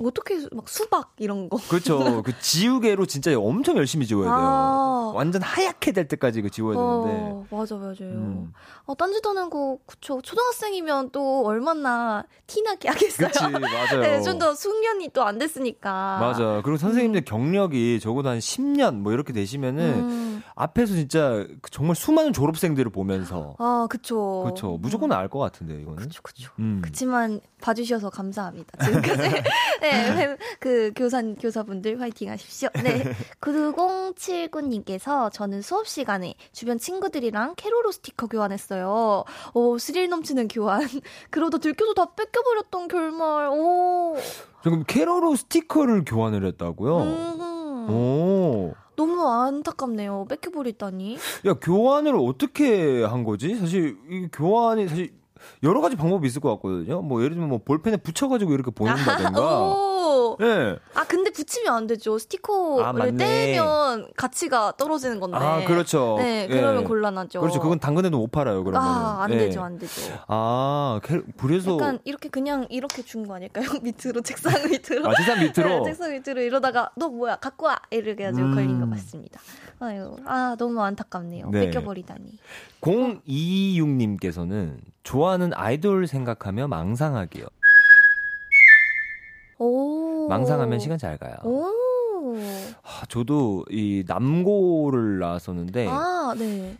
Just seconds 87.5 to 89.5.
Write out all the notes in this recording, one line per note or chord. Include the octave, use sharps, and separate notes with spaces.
G#6
C#7
C7
A6